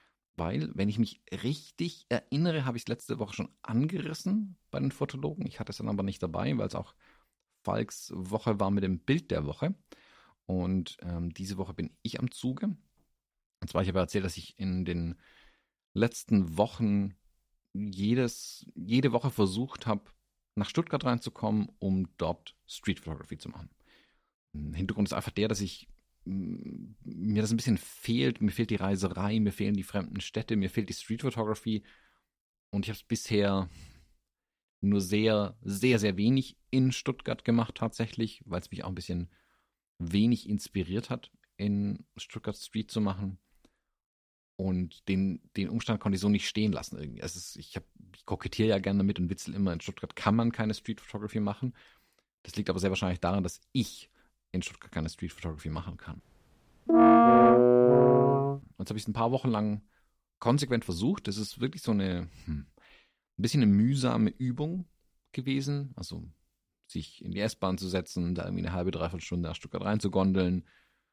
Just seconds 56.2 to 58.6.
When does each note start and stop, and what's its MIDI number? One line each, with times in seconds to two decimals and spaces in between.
56.90 57.55 58
56.90 57.17 64
57.26 58.45 47
57.80 58.53 49